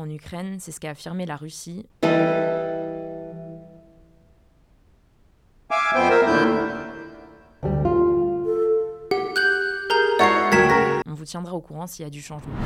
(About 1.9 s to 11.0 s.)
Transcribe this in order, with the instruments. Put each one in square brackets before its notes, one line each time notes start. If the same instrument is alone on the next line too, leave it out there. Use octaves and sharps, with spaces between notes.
[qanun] E3 G3 A4 D#5
[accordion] E5 F5 G#5 D6
F2 B3 C5 G5
A#4 E5
D#2 A#2 D3 A3 E4 G6
[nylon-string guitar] D2 G3
F4
[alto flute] A4
[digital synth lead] G4 [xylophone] F#5
[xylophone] F#6 G6 F#7
[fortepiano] G#4 [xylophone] A#4 A#5 G6
[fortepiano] G#2 E4 [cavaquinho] F#4 C#5 A#5 [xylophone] D5 C7
[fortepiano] D2 F#3 A#4 [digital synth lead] G5 [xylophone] G#6 B6 E7
[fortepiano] C#3 A#4 [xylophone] A#6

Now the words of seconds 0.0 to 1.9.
en Ukraine, c'est ce qu'a affirmé la Russie.